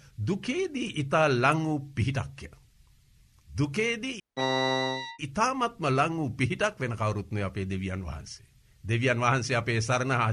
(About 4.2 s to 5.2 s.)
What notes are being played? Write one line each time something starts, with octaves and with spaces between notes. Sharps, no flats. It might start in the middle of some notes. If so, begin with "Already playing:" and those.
C3 A#5 B6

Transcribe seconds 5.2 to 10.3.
ඉතාමත්ම ලං වූ පිහිටක් වෙන කවරුත්නය අපේ දෙවියන් වහන්සේ. දෙවියන් වහන්සේ අපේ සරණහා